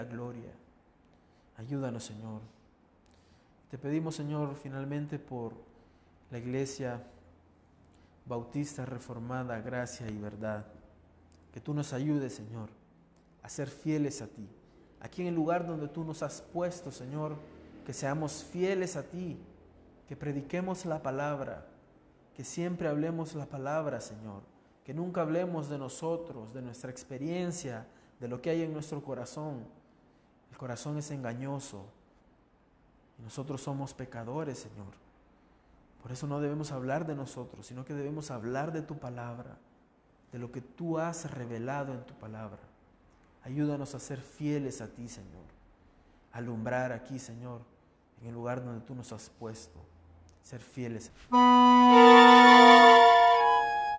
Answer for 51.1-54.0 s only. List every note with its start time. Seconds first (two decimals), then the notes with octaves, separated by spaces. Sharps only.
51.33 B3 B5
51.92 A#4 A5 C#6 A6
52.54 F5
53.37 G#5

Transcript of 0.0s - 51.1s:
gloria. Ayúdanos, Señor. Te pedimos, Señor, finalmente por la iglesia bautista reformada, gracia y verdad. Que tú nos ayudes, Señor, a ser fieles a ti. Aquí en el lugar donde tú nos has puesto, Señor, que seamos fieles a ti, que prediquemos la palabra, que siempre hablemos la palabra, Señor, que nunca hablemos de nosotros, de nuestra experiencia, de lo que hay en nuestro corazón. El corazón es engañoso y nosotros somos pecadores, Señor. Por eso no debemos hablar de nosotros, sino que debemos hablar de tu palabra, de lo que tú has revelado en tu palabra. Ayúdanos a ser fieles a ti, Señor. Alumbrar aquí, Señor, en el lugar donde tú nos has puesto. Ser fieles